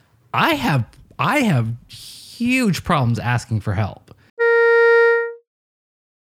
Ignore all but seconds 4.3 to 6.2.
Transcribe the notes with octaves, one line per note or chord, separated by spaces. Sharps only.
A#4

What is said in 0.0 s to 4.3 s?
I have, I have huge problems asking for help.